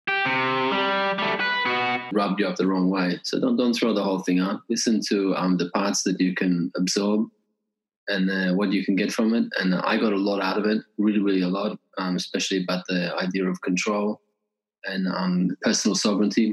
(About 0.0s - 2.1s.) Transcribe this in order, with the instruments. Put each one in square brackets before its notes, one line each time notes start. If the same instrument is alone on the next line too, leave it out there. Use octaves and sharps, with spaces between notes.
[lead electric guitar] G4
C3
G3
G3 A3
B4
B3 F#4